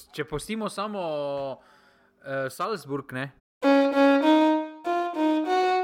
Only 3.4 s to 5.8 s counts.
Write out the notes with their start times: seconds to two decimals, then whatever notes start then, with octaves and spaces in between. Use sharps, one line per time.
3.63 C#4
3.94 C#4
4.24 D#4
4.85 F4
5.16 D#4
5.47 F#4